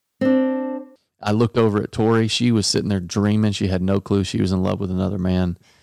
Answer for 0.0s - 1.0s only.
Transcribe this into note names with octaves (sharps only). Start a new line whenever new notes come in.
C4 D4